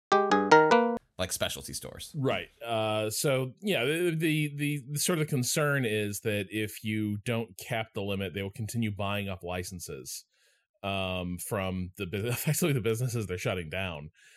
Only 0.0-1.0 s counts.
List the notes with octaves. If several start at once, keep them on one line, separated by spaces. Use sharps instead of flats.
G#3 G4
G2 G#4
D#3 A#4
A#3 B4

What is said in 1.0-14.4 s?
like specialty stores. Right. Uh, so yeah, the, the the the sort of concern is that if you don't cap the limit, they will continue buying up licenses um, from the effectively the businesses they're shutting down,